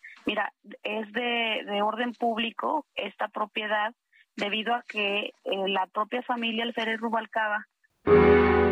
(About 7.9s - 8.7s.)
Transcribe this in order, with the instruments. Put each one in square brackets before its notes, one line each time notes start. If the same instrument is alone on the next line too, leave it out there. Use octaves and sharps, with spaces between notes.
[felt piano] E2 G#4 [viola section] G3 B3 F#4